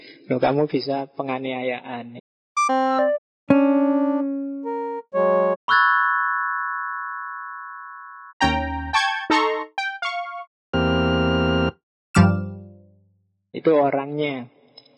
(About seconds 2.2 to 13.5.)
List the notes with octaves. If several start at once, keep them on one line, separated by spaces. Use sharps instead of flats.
D6
C4
E6
D5
C#4 D4
A#4
F#3 G#3 C#5
B5 C#6 E6 F#6 G#6 A6
D#2 C#4 G5 A#5
G5 A5 C#6 G6 G#6
D#4 A4 A#5 C6 C#6
G5
F5 C#6
E2 A#3 C4 G4 F6
G2 F3 G3 D6 F6 E7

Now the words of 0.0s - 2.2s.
lo kamu bisa penganiayaan.